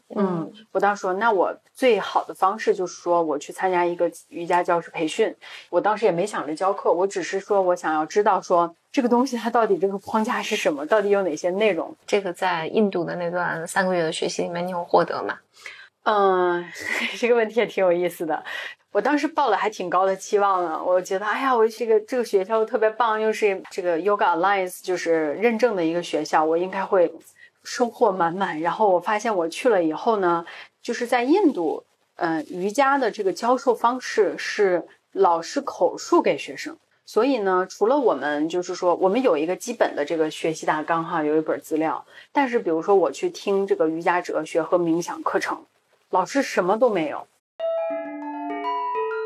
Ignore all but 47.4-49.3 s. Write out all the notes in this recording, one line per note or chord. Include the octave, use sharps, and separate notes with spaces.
E5
G#5
D4
D4
A5
F5
G#4
B5
A#5
A4
F6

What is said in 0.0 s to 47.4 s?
嗯，我当时说，那我最好的方式就是说，我去参加一个瑜伽教师培训。我当时也没想着教课，我只是说我想要知道说这个东西它到底这个框架是什么，到底有哪些内容。这个在印度的那段三个月的学习里面，你有获得吗？嗯，这个问题也挺有意思的。我当时抱了还挺高的期望呢，我觉得，哎呀，我这个这个学校特别棒，又是这个 Yoga Alliance 就是认证的一个学校，我应该会 收获满满。然后我发现我去了以后呢，就是在印度，嗯，瑜伽的这个教授方式是老师口述给学生，所以呢，除了我们就是说我们有一个基本的这个学习大纲哈，有一本资料，但是比如说我去听这个瑜伽哲学和冥想课程，老师什么都没有。